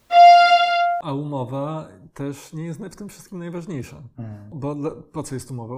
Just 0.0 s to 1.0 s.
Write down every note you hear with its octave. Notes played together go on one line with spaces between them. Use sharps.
F5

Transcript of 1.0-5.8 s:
A umowa też nie jest w tym wszystkim najważniejsza. Mhm. Bo dla, po co jest umowa?